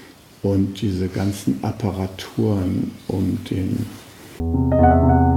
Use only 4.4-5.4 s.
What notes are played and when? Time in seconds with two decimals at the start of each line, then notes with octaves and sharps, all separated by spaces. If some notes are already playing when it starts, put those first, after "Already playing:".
Already playing: E2
4.54 C3
4.72 D#5
4.78 E2 F#5
4.90 E5
5.02 C3
5.09 F#5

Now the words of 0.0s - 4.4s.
Und diese ganzen Apparaturen, um den